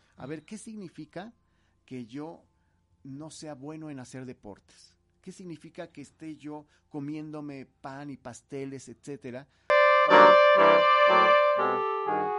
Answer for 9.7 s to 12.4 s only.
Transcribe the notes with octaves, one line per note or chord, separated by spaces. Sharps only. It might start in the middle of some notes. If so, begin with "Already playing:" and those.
Already playing: C5 D5
G2 D#3 F#3 A#3 C5 D5
G2 E3 G3 A#3 C5 D5
A2 F#3 A#3
B2 G#3 C4 G4 A4
G2 D#3 F#4 G#4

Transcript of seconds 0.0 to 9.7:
A ver, ¿qué significa que yo no sea bueno en hacer deportes? ¿Qué significa que esté yo comiéndome pan y pasteles, etcétera?